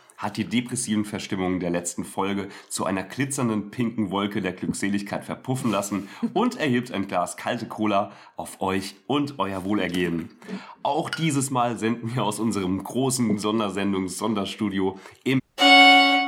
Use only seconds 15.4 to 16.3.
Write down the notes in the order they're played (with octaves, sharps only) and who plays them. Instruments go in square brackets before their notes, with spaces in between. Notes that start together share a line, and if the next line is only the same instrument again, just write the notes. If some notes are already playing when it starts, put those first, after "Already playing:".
[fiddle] C#4 F#5